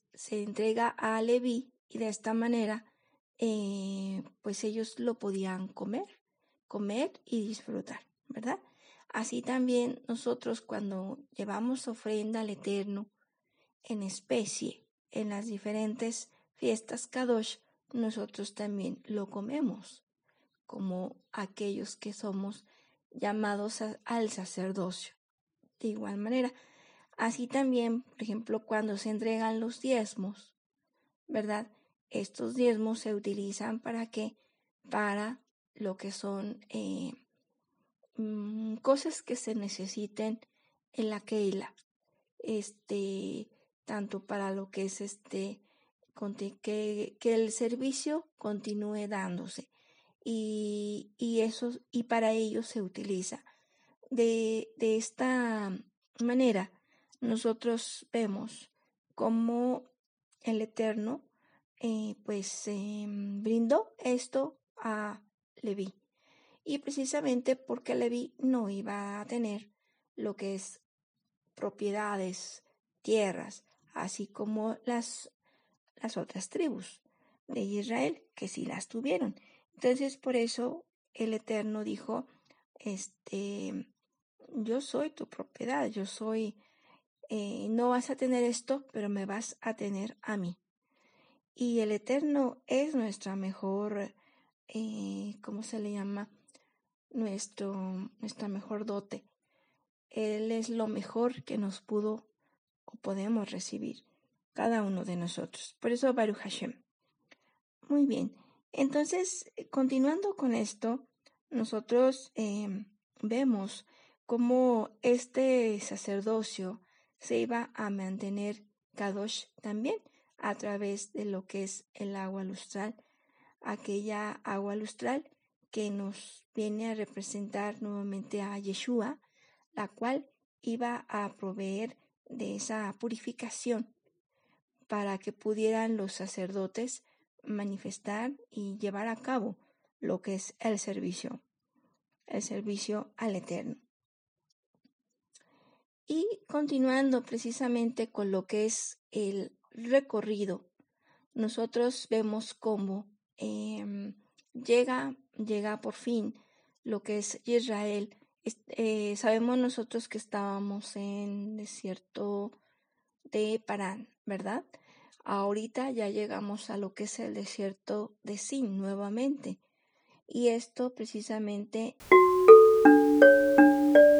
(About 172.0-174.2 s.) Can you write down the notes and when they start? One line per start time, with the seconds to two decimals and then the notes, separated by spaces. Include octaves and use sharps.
172.12 F#4
172.48 A4
172.85 D4
173.22 C#5
173.58 D4
173.95 D5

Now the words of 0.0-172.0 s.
se entrega a Leví y de esta manera, eh, pues ellos lo podían comer, comer y disfrutar, ¿verdad? Así también nosotros cuando llevamos ofrenda al Eterno en especie en las diferentes fiestas Kadosh, nosotros también lo comemos, como aquellos que somos llamados al sacerdocio. De igual manera, así también, por ejemplo, cuando se entregan los diezmos, ¿verdad? Estos diezmos se utilizan para qué? Para lo que son eh, Mm, cosas que se necesiten en la Keila, este, tanto para lo que es este, que, que el servicio continúe dándose y, y, y para ello se utiliza. De, de esta manera, nosotros vemos cómo el Eterno eh, pues em, brindó esto a Leví y precisamente porque Leví no iba a tener lo que es propiedades, tierras, así como las, las otras tribus de Israel que sí las tuvieron. Entonces por eso el Eterno dijo, este, yo soy tu propiedad, yo soy, eh, no vas a tener esto, pero me vas a tener a mí. Y el Eterno es nuestra mejor, eh, ¿cómo se le llama? nuestro, nuestra mejor dote. Él es lo mejor que nos pudo o podemos recibir, cada uno de nosotros. Por eso Baruch Hashem. Muy bien. Entonces, continuando con esto, nosotros em, vemos cómo este sacerdocio se iba a mantener Kadosh también a través de lo que es el agua lustral, aquella agua lustral que nos viene a representar nuevamente a Yeshua, la cual iba a proveer de esa purificación para que pudieran los sacerdotes manifestar y llevar a cabo lo que es el servicio, el servicio al Eterno. Y continuando precisamente con lo que es el recorrido, nosotros vemos cómo em, llega llega por fin lo que es Israel. Eh, sabemos nosotros que estábamos en desierto de Parán, ¿verdad? Ahorita ya llegamos a lo que es el desierto de Sin nuevamente. Y esto precisamente